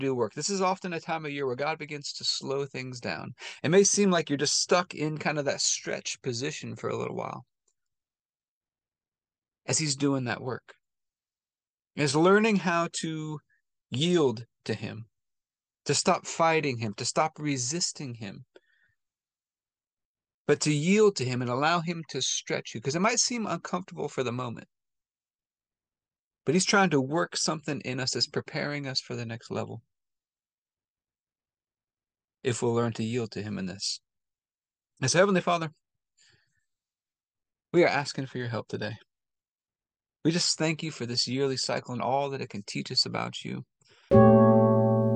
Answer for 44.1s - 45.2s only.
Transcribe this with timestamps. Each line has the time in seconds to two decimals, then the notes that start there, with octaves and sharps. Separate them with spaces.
44.11 A#2 A3 G4 C#5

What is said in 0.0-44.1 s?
do work. This is often a time of year where God begins to slow things down. It may seem like you're just stuck in kind of that stretch position for a little while as He's doing that work. Is learning how to yield to Him, to stop fighting Him, to stop resisting Him, but to yield to Him and allow Him to stretch you, because it might seem uncomfortable for the moment. But He's trying to work something in us that's preparing us for the next level. If we'll learn to yield to Him in this. And so, Heavenly Father, we are asking for your help today. We just thank you for this yearly cycle and all that it can teach us about you,